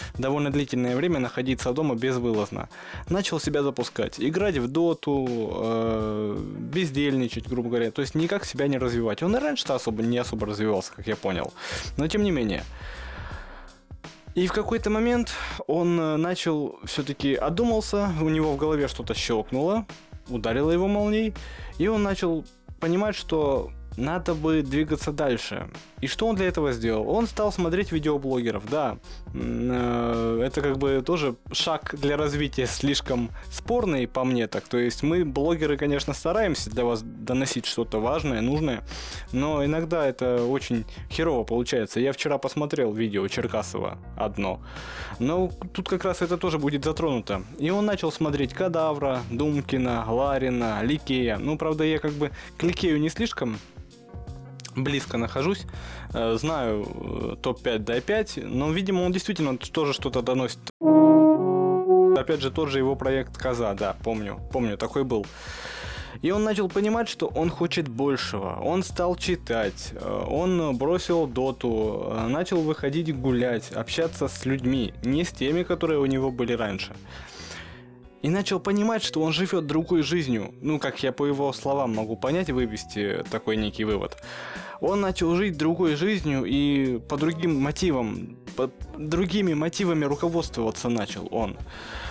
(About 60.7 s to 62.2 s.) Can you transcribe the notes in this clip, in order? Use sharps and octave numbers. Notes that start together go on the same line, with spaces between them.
C3 E3 D#4
C#3 F#3 F#4
F#3 F#4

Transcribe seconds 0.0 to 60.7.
довольно длительное время находиться дома безвылазно. Начал себя запускать, играть в доту, э, бездельничать, грубо говоря, то есть никак себя не развивать. Он и раньше-то особо не особо развивался, как я понял, но тем не менее. И в какой-то момент он э, начал все-таки одумался, у него в голове что-то щелкнуло, ударило его молнией, и он начал понимать, что надо бы двигаться дальше. И что он для этого сделал? Он стал смотреть видеоблогеров, да. Э, это как бы тоже шаг для развития слишком спорный, по мне так. То есть мы, блогеры, конечно, стараемся для вас доносить что-то важное, нужное, но иногда это очень херово получается. Я вчера посмотрел видео Черкасова одно, но тут как раз это тоже будет затронуто. И он начал смотреть Кадавра, Думкина, Ларина, Ликея. Ну, правда, я как бы к Ликею не слишком близко нахожусь, э, знаю э, топ-5 до 5 но, видимо, он действительно тоже что-то доносит.